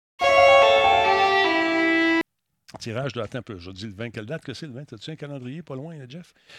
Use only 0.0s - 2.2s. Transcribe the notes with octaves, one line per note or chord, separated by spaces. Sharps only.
C#5 F5
E5
F5
G5
A4
F5
G5
F5
G4
E4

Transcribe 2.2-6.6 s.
Tirage de attends un peu. Je dis le 20. Quelle date que c'est le 20? As-tu un calendrier pas loin, Jeff?